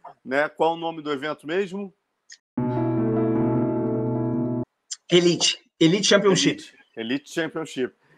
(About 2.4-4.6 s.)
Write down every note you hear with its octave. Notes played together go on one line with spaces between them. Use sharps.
B2
E4
A3
E4
B2
B2
A3
B2
E4
B2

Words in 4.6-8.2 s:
Elite. Elite Championship. Elite, Elite Championship.